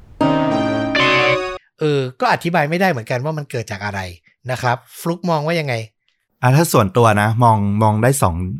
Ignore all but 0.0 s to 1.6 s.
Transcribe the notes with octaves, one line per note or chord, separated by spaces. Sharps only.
C3 D#3 C#4 D#4
A2 G5
F#4 C#5 D5 C6 D#6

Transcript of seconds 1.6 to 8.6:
เออ ก็อธิบายไม่ได้เหมือนกันว่ามันเกิดจากอะไรนะครับ ฟลุกมองว่ายังไงอะถ้าส่วนตัวนะ มองมองได้สอง